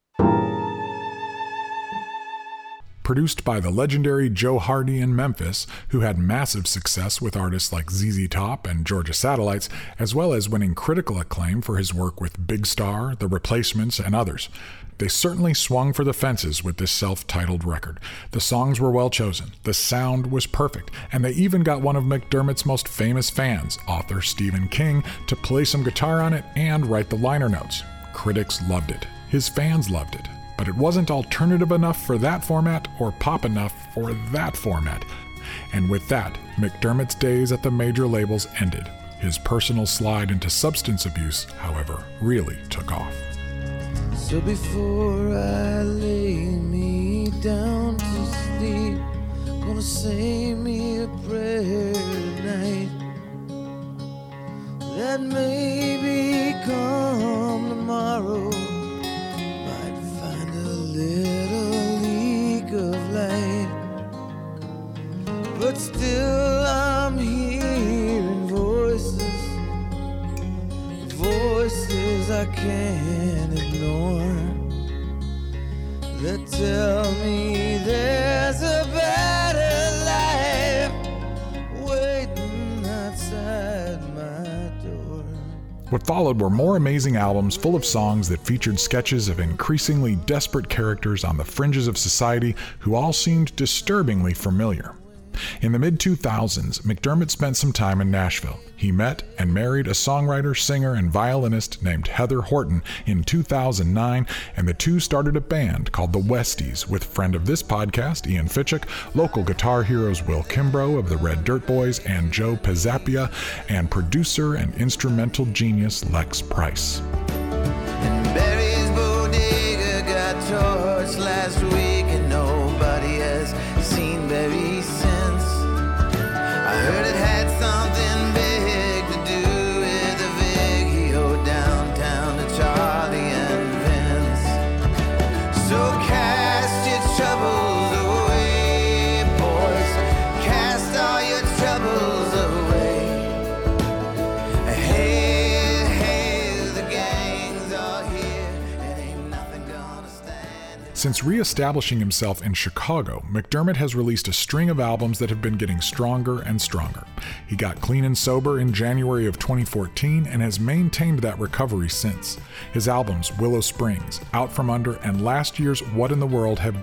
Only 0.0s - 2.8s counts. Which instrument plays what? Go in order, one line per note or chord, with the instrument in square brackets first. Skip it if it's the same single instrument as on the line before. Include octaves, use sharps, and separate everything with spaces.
[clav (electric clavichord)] G2 A#2 E3 [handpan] C#4 G#4 A#4 [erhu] A5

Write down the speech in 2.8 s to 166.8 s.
Produced by the legendary Joe Hardy in Memphis, who had massive success with artists like ZZ Top and Georgia Satellites, as well as winning critical acclaim for his work with Big Star, The Replacements, and others. They certainly swung for the fences with this self titled record. The songs were well chosen, the sound was perfect, and they even got one of McDermott's most famous fans, author Stephen King, to play some guitar on it and write the liner notes. Critics loved it. His fans loved it. But it wasn't alternative enough for that format or pop enough for that format. And with that, McDermott's days at the major labels ended. His personal slide into substance abuse, however, really took off. So before I lay me down to sleep, gonna say me a prayer tonight. That maybe come tomorrow might find a little leak of light. But still I'm voices voices I can't ignore that tell me there's a better life waiting outside my door. What followed were more amazing albums full of songs that featured sketches of increasingly desperate characters on the fringes of society who all seemed disturbingly familiar. In the mid 2000s, McDermott spent some time in Nashville. He met and married a songwriter, singer, and violinist named Heather Horton in 2009, and the two started a band called the Westies with friend of this podcast, Ian Fitchuk, local guitar heroes Will Kimbrough of the Red Dirt Boys, and Joe Pisapia, and producer and instrumental genius Lex Price. Last week, heard it Since re-establishing himself in Chicago, McDermott has released a string of albums that have been getting stronger and stronger. He got clean and sober in January of 2014 and has maintained that recovery since. His albums Willow Springs, Out From Under, and last year's What in the World have